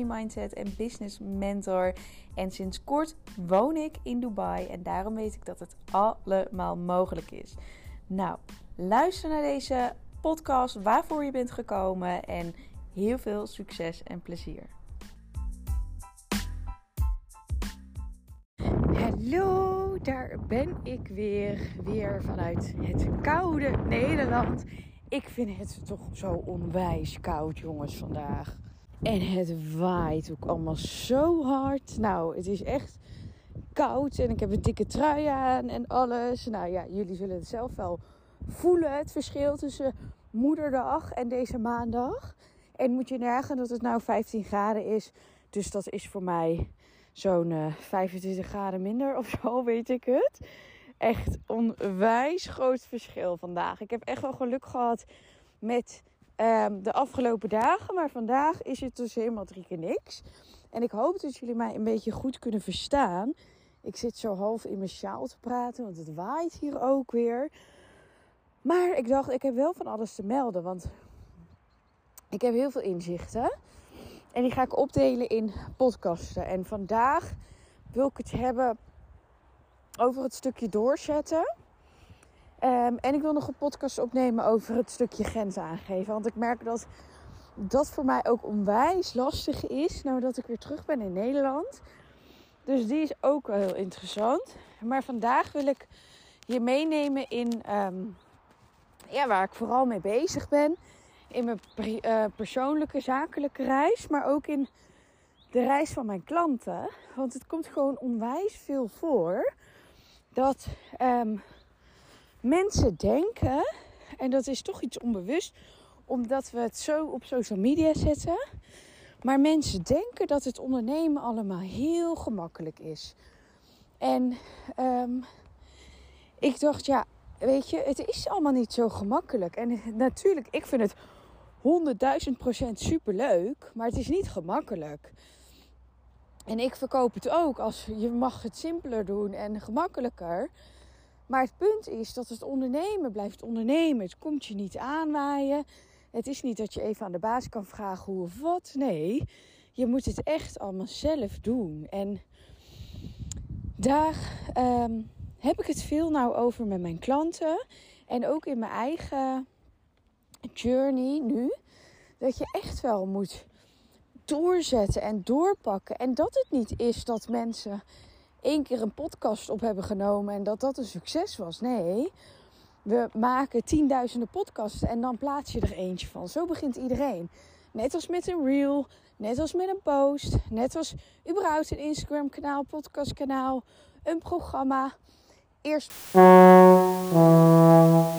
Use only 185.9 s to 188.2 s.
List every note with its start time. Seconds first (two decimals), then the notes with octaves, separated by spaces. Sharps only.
186.16 F#3
187.13 E3